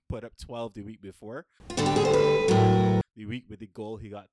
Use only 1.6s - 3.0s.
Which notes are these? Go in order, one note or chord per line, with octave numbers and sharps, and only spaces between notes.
F4
D2 D3 G3 F#4
G4
G#4
C5
B4
A2 F#3 A#4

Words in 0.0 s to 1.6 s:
put up 12 the week before.